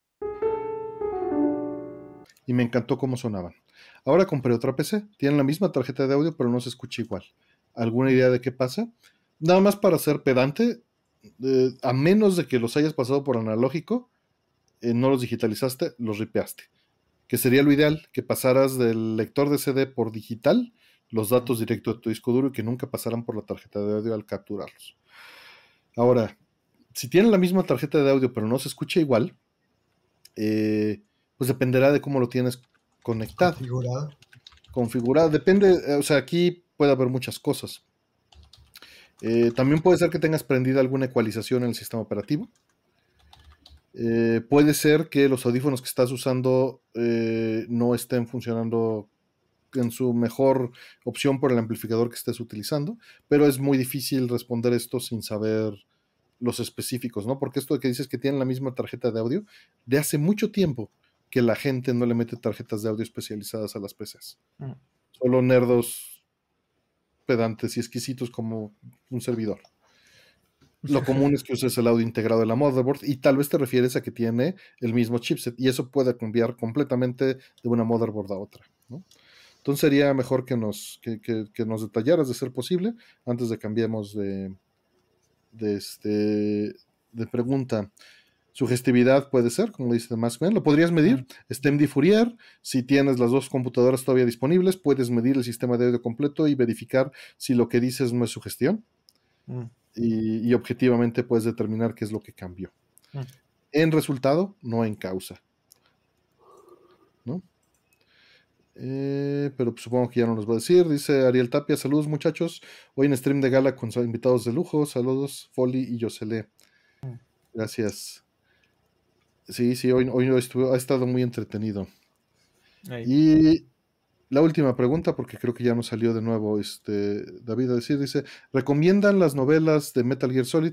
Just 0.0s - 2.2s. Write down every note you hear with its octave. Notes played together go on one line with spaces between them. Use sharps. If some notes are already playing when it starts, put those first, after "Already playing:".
G#4
A4
G#4
F#4
F4
D4
F4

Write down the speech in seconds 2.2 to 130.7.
y me encantó cómo sonaban. Ahora compré otra PC, tienen la misma tarjeta de audio pero no se escucha igual. ¿Alguna idea de qué pasa? Nada más para ser pedante, a menos de que los hayas pasado por analógico, eh, no los digitalizaste, los ripeaste. Que sería lo ideal, que pasaras del lector de CD por digital los datos directos de tu disco duro y que nunca pasaran por la tarjeta de audio al capturarlos. Ahora, si tienen la misma tarjeta de audio pero no se escucha igual, eh, pues dependerá de cómo lo tienes conectado. Configurado. Configurado, depende, eh, o sea, aquí puede haber muchas cosas. Eh, también puede ser que tengas prendida alguna ecualización en el sistema operativo. Eh, puede ser que los audífonos que estás usando no estén funcionando en su mejor opción por el amplificador que estés utilizando, pero es muy difícil responder esto sin saber los específicos, ¿no? Porque esto de que dices que tienen la misma tarjeta de audio, de hace mucho tiempo que la gente no le mete tarjetas de audio especializadas a las PCs. Mm. Solo nerdos pedantes y exquisitos como un servidor. Lo común es que uses el audio integrado de la motherboard y tal vez te refieres a que tiene el mismo chipset y eso puede cambiar completamente de una motherboard a otra. ¿no? Entonces sería mejor que nos, que, que- que nos detallaras de ser posible antes de cambiemos de, de, este, de pregunta. Sugestividad puede ser, como dice Maskman, lo podrías medir. STEMD Fourier, si tienes las dos computadoras todavía disponibles, puedes medir el sistema de audio completo y verificar si lo que dices no es sugestión Mm. y, y objetivamente puedes determinar qué es lo que cambió. Mm. En resultado, no en causa. ¿No? Eh, pero pues, supongo que ya no nos va a decir. Dice Ariel Tapia, saludos muchachos. Hoy en stream de gala con invitados de lujo. Saludos, Folly y Yosele. Mm. Gracias. Sí, sí, hoy, hoy estuvo- ha estado muy entretenido. Ahí. Y la última pregunta, porque creo que ya nos salió de nuevo este David a decir, dice, ¿recomiendan las novelas de Metal Gear Solid?